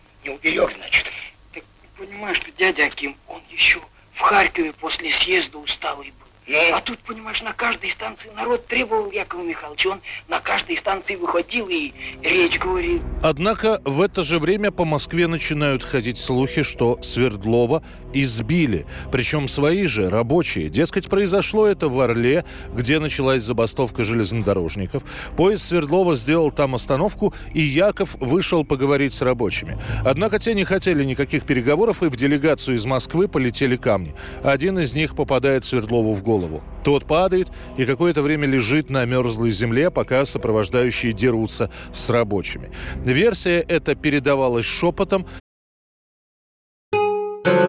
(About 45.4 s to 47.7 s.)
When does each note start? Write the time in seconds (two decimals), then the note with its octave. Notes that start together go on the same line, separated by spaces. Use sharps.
46.93 G#4
47.45 D3 F3 F#3